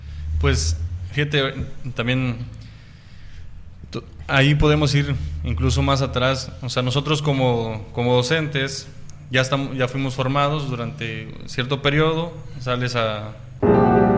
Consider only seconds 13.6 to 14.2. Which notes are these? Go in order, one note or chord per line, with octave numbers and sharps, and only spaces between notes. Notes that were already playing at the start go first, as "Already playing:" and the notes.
C2 A#2 F3 G#4
G4
F#4
G3 G4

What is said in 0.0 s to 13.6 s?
Pues, fíjate, también ahí podemos ir incluso más atrás. O sea, nosotros como, como docentes ya, estamos, ya fuimos formados durante cierto periodo, sales a,